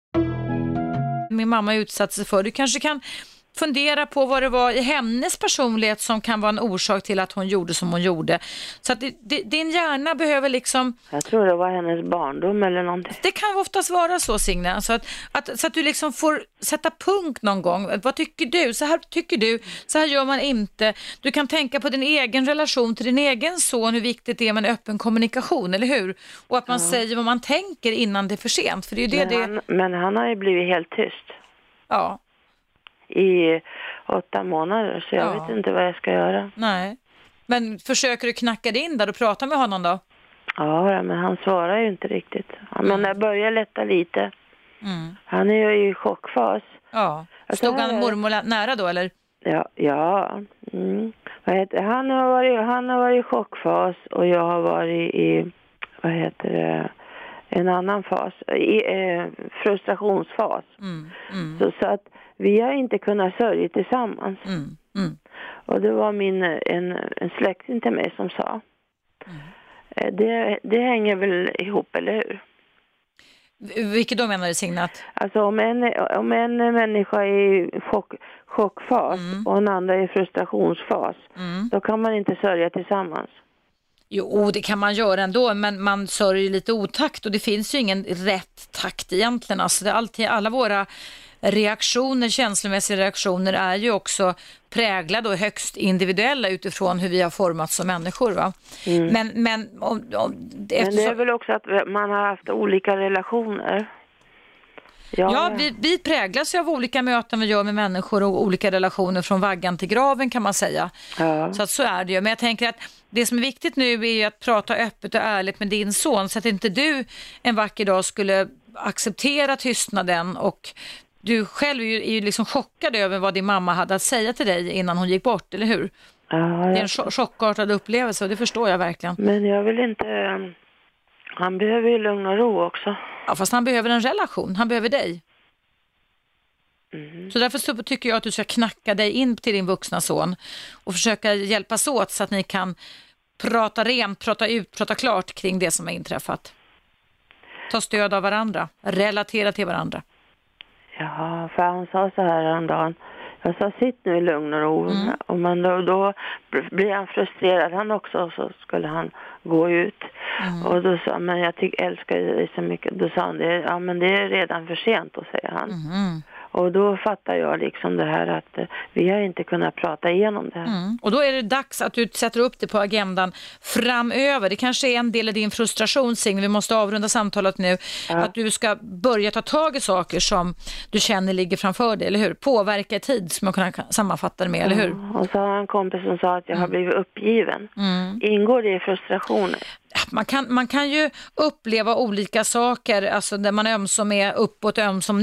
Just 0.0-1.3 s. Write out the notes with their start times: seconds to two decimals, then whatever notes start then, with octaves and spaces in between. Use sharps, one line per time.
0.14 E1 E4
0.48 E2 G#5
0.75 F3 F5
0.93 C#3 A#3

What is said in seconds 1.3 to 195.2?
min mamma utsatte sig för. Du kanske kan fundera på vad det var i hennes personlighet som kan vara en orsak till att hon gjorde som hon gjorde. Så att det, det, din hjärna behöver liksom... Jag tror det var hennes barndom eller någonting. Det kan oftast vara så Signe, alltså att, att, så att du liksom får sätta punkt någon gång. Vad tycker du? Så här tycker du, så här gör man inte. Du kan tänka på din egen relation till din egen son, hur viktigt det är med en öppen kommunikation, eller hur? Och att man ja. säger vad man tänker innan det är för sent. För det är det men, han, det... men han har ju blivit helt tyst. Ja, i åtta månader så jag ja. vet inte vad jag ska göra. Nej. Men försöker du knacka dig in där och prata med honom då? Ja, men han svarar ju inte riktigt. Men mm. jag börjar lätta lite. Mm. Han är ju i chockfas. Ja. Alltså, Stod han mormor nära då eller? Ja, ja. Mm. Vad heter, han, har varit, han har varit i chockfas och jag har varit i, vad heter det, en annan fas, eh, frustrationsfas. Mm. Mm. Så, så att vi har inte kunnat sörja tillsammans. Mm, mm. Och det var min, en, en släkting till mig som sa. Eh, det, det hänger väl ihop, eller hur? Vilket då menar du Signat? Alltså om en, om en människa är i chock, chockfas mm. och en är i frustrationsfas, mm. då kan man inte sörja tillsammans. Jo, det kan man göra ändå, men man sörjer lite otakt och det finns ju ingen rätt takt egentligen. Alltså det är alltid, alla våra reaktioner, känslomässiga reaktioner är ju också präglade och högst individuella utifrån hur vi har formats som människor. Va? Mm. Men, men, om, om, men det är väl också att man har haft olika relationer. Ja, ja vi, vi präglas ju av olika möten vi gör med människor och olika relationer från vaggan till graven kan man säga. Ja. Så att så är det ju. Men jag tänker att det som är viktigt nu är ju att prata öppet och ärligt med din son så att inte du en vacker dag skulle acceptera tystnaden och du själv är ju, är ju liksom chockad över vad din mamma hade att säga till dig innan hon gick bort, eller hur? Ja, det är en chock chockartad upplevelse och det förstår jag verkligen. Men jag vill inte... Han behöver ju lugn och ro också. Ja, fast han behöver en relation. Han behöver dig. Mm. Så därför så tycker jag att du ska knacka dig in till din vuxna son och försöka hjälpas åt så att ni kan prata rent, prata ut, prata klart kring det som har inträffat. ta stöd av varandra, relatera till varandra. Ja, för han sa så här häromdagen. Jag sa sitt nu i lugn och ro. Mm. Och då, då blir han frustrerad han också och så skulle han gå ut. Mm. Och då sa men jag älskar dig så mycket. Då sa han ja men det är redan för sent då säger han. Mm. Och då fattar jag liksom det här att eh, vi har inte kunnat prata igenom det här. Mm. Och då är det dags att du sätter upp det på agendan framöver. Det kanske är en del av din frustration Signe, vi måste avrunda samtalet nu. Ja. Att du ska börja ta tag i saker som du känner ligger framför dig, eller hur? Påverka i tid, som jag kan sammanfatta det med, eller hur? Och så har jag en kompis som sa att jag har mm. blivit uppgiven. Mm. Ingår det i frustrationer? Man kan, man kan ju uppleva olika saker, alltså där man ömsom är uppåt ömsom